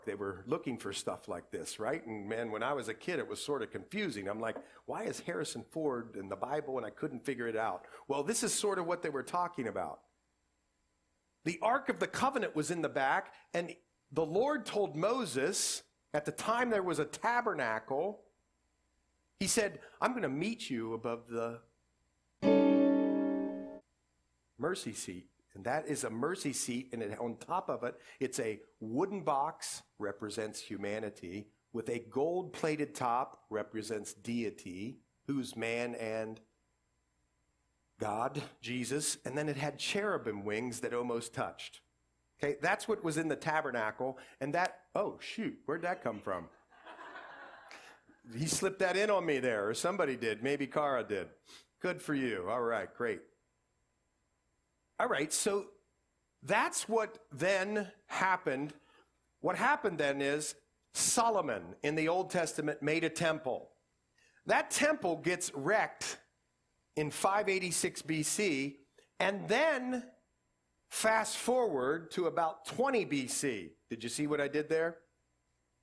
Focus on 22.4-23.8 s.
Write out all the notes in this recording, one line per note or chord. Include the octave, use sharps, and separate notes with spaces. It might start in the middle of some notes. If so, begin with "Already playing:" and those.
G3 C#4 D#4 A4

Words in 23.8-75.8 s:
mercy seat. And that is a mercy seat, and on top of it, it's a wooden box, represents humanity, with a gold plated top, represents deity, who's man and God, Jesus, and then it had cherubim wings that almost touched. Okay, that's what was in the tabernacle, and that, oh shoot, where'd that come from? he slipped that in on me there, or somebody did. Maybe Kara did. Good for you. All right, great. All right, so that's what then happened. What happened then is Solomon in the Old Testament made a temple. That temple gets wrecked in 586 BC, and then fast forward to about 20 BC. Did you see what I did there?